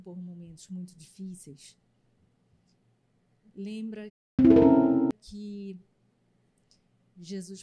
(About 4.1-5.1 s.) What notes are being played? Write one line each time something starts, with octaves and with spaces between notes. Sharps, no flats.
C4
E4
A4
A#4
C#4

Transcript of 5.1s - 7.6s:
que Jesus